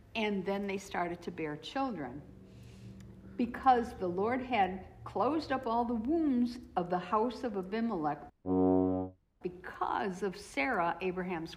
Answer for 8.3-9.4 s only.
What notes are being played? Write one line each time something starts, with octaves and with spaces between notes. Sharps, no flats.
F#2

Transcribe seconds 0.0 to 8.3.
and then they started to bear children. Because the Lord had closed up all the wombs of the house of Abimelech